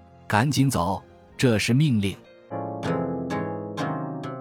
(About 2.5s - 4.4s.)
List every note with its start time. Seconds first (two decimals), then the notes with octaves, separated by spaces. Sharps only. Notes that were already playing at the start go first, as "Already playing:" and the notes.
Already playing: A2 F3 G#3 C#4 D5
2.83 F2 C3 E3 G#3
3.30 G#2 E3 G#3 C#5
3.77 C3 D#3 F#3 A#3 C#4 C5
4.23 C3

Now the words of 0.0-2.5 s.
赶紧走，这是命令。”